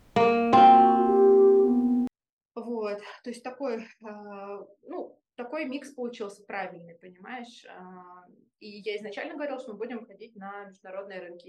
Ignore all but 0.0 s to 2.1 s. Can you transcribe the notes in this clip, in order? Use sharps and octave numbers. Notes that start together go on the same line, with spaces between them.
A#3
C4 F4 F#4
G4
B3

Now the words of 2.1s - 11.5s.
Вот. То есть такой, а, ну, такой микс получился правильный, понимаешь? А, и я изначально говорила, что мы будем ходить на международные рынки.